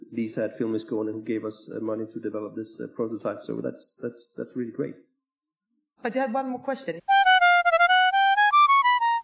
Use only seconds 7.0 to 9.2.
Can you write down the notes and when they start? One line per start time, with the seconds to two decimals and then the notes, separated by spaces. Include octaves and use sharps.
7.09 G5
7.25 F#5
7.40 F5
7.65 F5
7.72 E5
7.79 F5
7.88 F#5
8.12 G5
8.36 G#5
8.52 D6
8.68 C#6
8.84 B5
9.00 A#5